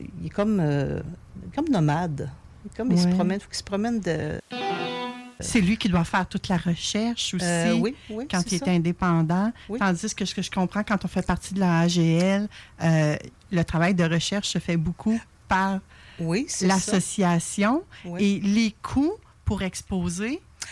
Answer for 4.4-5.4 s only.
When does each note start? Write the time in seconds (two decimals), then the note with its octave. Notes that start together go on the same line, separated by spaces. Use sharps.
4.52 B3
4.61 G4
4.70 F3
4.79 B3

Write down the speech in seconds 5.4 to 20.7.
C'est lui qui doit faire toute la recherche aussi. Euh, oui, oui, quand il ça. est indépendant. Oui. Tandis que ce que je comprends, quand on fait partie de la AGL, euh, le travail de recherche se fait beaucoup par Oui, l'association et les coûts pour exposer.